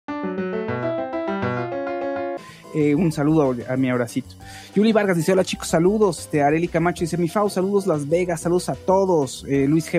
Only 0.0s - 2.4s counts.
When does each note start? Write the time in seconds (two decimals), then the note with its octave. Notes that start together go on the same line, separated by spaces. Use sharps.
0.08 D4
0.23 F#3
0.38 F#3
0.53 A3
0.68 B2
0.83 E4
0.98 C4
1.13 E4
1.28 G3
1.42 B2
1.57 F4
1.72 C#4
1.87 F4
2.01 C#4
2.16 F4